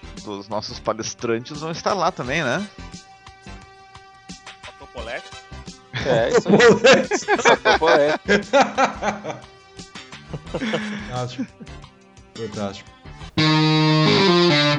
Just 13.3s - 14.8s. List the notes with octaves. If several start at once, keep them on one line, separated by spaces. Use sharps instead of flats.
D#3
G#3
G3
F3
D3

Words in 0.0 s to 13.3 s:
dos nossos palestrantes vão estar lá também, né? Topolete. É, isso aí. É. Fantástico. Fantástico.